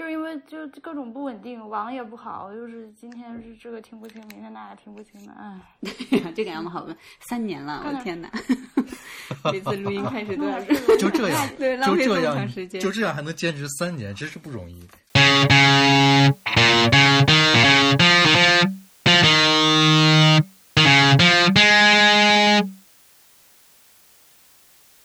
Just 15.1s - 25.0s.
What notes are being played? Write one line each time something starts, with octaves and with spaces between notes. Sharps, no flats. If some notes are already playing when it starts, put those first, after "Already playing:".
C#3
C#3
A#2
C#3
D#3
A#2
C#3
F3
D#3
F3
F3
D#3
D#3
C#3
F3
G#3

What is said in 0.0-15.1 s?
就是因为就各种不稳定，网也不好，就是今天是这个听不清，明天那个听不清的，哎。这个样子好问？三年了，我的天哪！每次录音开始都要就这样，对，浪就费这么这样长时间，就这样还能坚持三年，真是不容易。